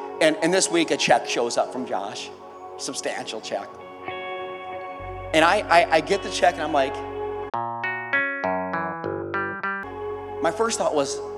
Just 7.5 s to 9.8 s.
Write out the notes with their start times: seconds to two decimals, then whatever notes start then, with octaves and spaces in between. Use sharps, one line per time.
7.54 A#2
7.84 F#4
8.13 C#4
8.44 F#2
8.73 E3
9.04 G1
9.34 G3
9.63 G3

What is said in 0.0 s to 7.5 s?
And, and this week a check shows up from Josh, substantial check. And I, I, I get the check and I'm like,